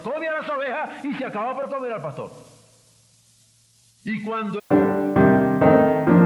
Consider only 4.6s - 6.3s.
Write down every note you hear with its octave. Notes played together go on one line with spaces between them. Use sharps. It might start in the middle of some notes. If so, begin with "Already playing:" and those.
D3 G3 D4
C3 D#3 G3 D4
D#3 A3 C4 D#4
F3 A#3 D4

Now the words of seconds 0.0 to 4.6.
come a las ovejas y se acaba por comer al pastor. Y cuando